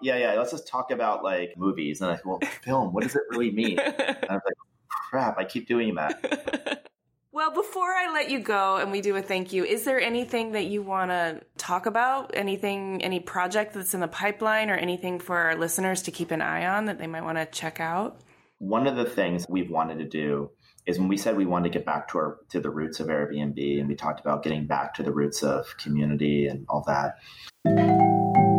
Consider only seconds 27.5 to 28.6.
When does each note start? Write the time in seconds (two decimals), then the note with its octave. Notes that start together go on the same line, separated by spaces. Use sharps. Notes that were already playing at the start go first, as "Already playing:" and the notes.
27.65 A2 E3 G3 E5
27.77 F5
27.88 F#5
28.00 G5
28.35 A2 E3 G3 G5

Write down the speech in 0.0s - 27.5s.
Yeah, yeah. Let's just talk about like movies. And I go, well, film. What does it really mean? And I was like, crap. I keep doing that. Well, before I let you go and we do a thank you, is there anything that you want to talk about? Anything, any project that's in the pipeline or anything for our listeners to keep an eye on that they might want to check out? One of the things we've wanted to do is when we said we wanted to get back to our to the roots of Airbnb, and we talked about getting back to the roots of community and all that.